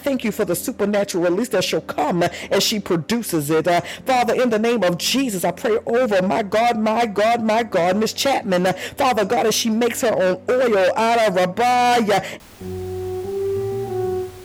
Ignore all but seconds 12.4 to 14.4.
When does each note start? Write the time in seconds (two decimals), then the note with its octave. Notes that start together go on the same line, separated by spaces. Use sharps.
12.60 F#2 F#4
13.24 G2 G4
13.56 A2
13.72 A#2
13.87 A2 F#4
14.03 F#2